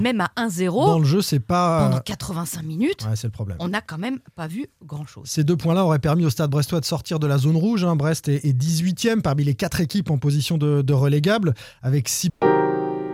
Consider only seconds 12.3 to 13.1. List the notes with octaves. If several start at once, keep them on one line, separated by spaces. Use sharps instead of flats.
C3 D#3 F#3 C4 D#4 G4 A#4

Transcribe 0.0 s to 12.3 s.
même, à 1-0, Dans le jeu, c'est pas. pendant 85 minutes, Ouais, c'est le problème. on n'a quand même pas vu grand-chose. Ces deux points-là auraient permis au Stade brestois de sortir de la zone rouge. hein. Brest est, est 18e parmi les quatre équipes en position de, de relégable, avec 6